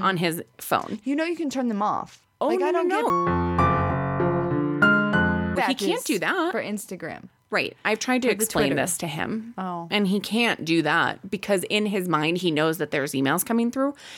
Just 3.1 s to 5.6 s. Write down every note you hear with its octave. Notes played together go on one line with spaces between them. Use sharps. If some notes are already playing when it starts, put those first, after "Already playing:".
Already playing: F3 C#6
F2
F#1 D6
F#1
F3
D3
G#3 F6
F2 F#6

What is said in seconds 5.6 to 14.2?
get He can't do that. for Instagram. Right. I've tried to explain Twitter. this to him. Oh. And he can't do that because in his mind, he knows that there's emails coming through